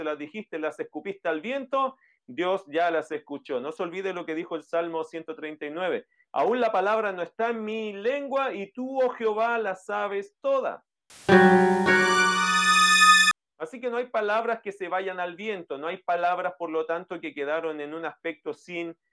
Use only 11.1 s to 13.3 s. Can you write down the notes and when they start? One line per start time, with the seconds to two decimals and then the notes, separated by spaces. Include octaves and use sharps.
11.29 F#3 G3
11.86 F#4 A#4 C#5 D6 F#6
12.28 D#6 A6